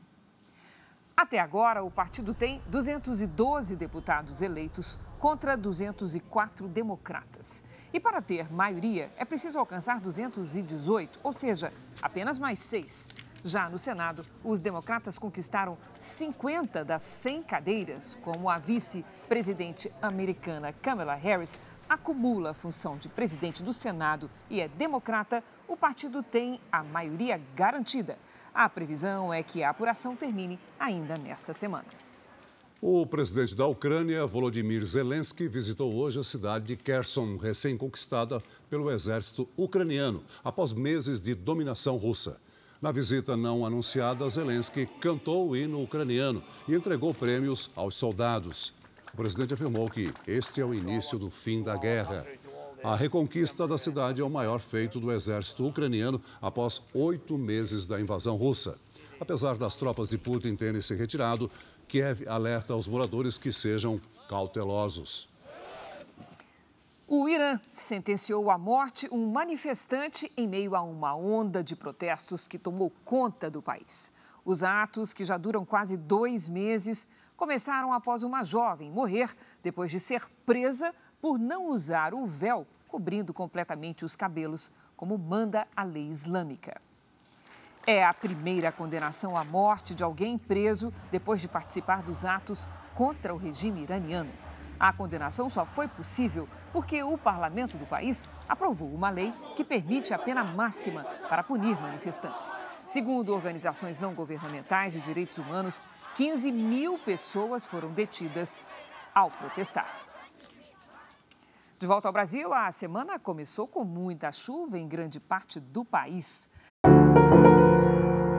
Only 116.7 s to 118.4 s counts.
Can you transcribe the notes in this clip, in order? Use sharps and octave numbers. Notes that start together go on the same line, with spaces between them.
D2 D3 F3 F#4
A#4
D2 D3 F3 B4
A#4
B4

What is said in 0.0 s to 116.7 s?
Até agora, o partido tem 212 deputados eleitos contra 204 democratas. E para ter maioria, é preciso alcançar 218, ou seja, apenas mais seis. Já no Senado, os democratas conquistaram 50 das 100 cadeiras, como a vice-presidente americana Kamala Harris acumula a função de presidente do Senado e é democrata, o partido tem a maioria garantida. A previsão é que a apuração termine ainda nesta semana. O presidente da Ucrânia, Volodymyr Zelensky, visitou hoje a cidade de Kherson, recém-conquistada pelo exército ucraniano, após meses de dominação russa. Na visita não anunciada, Zelensky cantou o hino ucraniano e entregou prêmios aos soldados. O presidente afirmou que este é o início do fim da guerra. A reconquista da cidade é o maior feito do exército ucraniano após oito meses da invasão russa. Apesar das tropas de Putin terem se retirado, Kiev alerta aos moradores que sejam cautelosos. O Irã sentenciou à morte um manifestante em meio a uma onda de protestos que tomou conta do país. Os atos, que já duram quase dois meses, começaram após uma jovem morrer depois de ser presa por não usar o véu cobrindo completamente os cabelos, como manda a lei islâmica. É a primeira condenação à morte de alguém preso depois de participar dos atos contra o regime iraniano. A condenação só foi possível porque o parlamento do país aprovou uma lei que permite a pena máxima para punir manifestantes. Segundo organizações não governamentais de direitos humanos, 15 mil pessoas foram detidas ao protestar. De volta ao Brasil, a semana começou com muita chuva em grande parte do país.